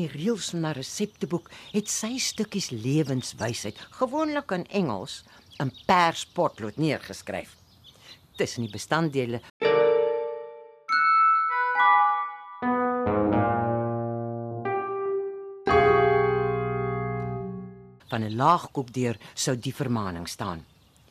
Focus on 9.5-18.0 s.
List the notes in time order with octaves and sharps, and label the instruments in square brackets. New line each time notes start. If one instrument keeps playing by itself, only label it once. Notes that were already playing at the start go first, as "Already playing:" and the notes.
[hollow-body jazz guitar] A4 A#4 D5
[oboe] E6 [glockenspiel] F#6 C#7
[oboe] B4
[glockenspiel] G#5 D6 [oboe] B5
[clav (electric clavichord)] B3
G#2
A#2
G4
[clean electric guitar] B1 F#2 G4 [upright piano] F4 G#4 C#6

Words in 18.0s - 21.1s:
van 'n laagkoekdeur sou die vermaning staan.